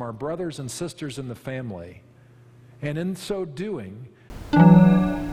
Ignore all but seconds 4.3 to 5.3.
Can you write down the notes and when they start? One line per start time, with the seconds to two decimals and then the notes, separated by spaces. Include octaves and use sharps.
4.53 D4
4.56 E3
4.60 F#3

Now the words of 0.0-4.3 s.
our brothers and sisters in the family. And in so doing,